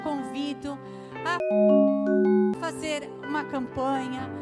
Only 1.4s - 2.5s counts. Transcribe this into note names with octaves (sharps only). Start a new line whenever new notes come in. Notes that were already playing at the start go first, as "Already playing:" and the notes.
Already playing: F#4 D#5
G#3
C#4
G#3
F#4
G#3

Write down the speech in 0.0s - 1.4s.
convido a